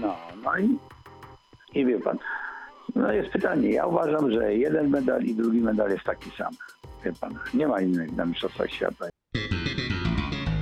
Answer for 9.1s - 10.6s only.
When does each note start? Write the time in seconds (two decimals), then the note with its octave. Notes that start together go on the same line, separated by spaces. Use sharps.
9.35 G#2
9.51 E2
9.66 C3
9.78 B2
9.90 F2
10.05 A1
10.17 C#2
10.32 C#3
10.46 G#1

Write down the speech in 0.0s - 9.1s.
No, no i, i wie pan, no jest pytanie. Ja uważam, że jeden medal i drugi medal jest taki sam. Wie pan, nie ma innych na Mistrzostwach Świata.